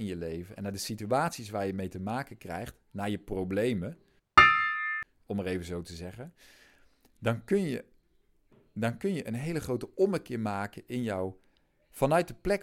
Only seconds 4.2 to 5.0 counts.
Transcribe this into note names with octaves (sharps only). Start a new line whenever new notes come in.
D#6 E6 A6 C7 D7 F7